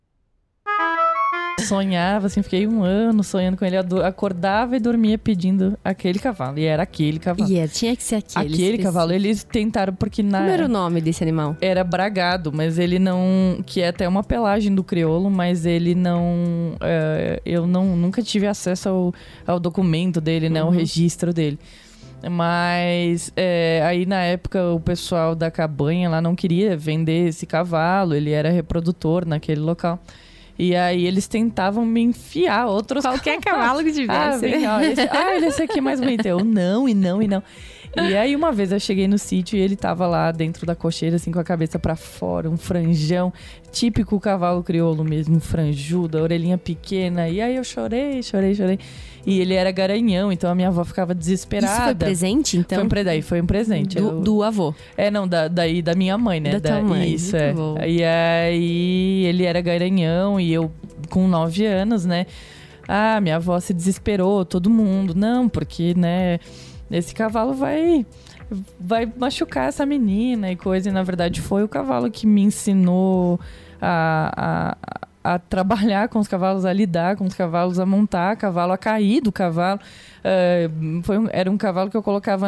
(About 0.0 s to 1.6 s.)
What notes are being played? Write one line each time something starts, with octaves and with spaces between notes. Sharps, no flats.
G#4
E4
E5
C#6
F4